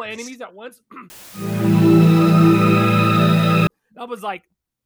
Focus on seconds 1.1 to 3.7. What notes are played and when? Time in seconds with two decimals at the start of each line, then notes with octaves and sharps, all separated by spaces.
1.32 A2 E3 G3 D#6
1.63 E6
1.94 D#6
2.56 D#6
2.87 D#6
3.18 D#6